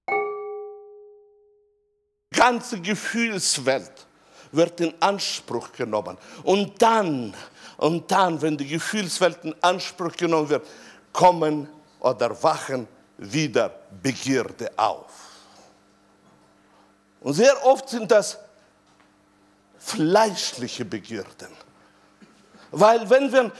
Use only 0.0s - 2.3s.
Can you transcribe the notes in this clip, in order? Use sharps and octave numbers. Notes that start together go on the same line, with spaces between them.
G#4 G5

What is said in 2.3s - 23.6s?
ganze Gefühlswelt wird in Anspruch genommen. Und dann und dann, wenn die Gefühlswelt in Anspruch genommen wird, kommen oder wachen wieder Begierde auf. Und sehr oft sind das fleischliche Begierden. Weil wenn, wir,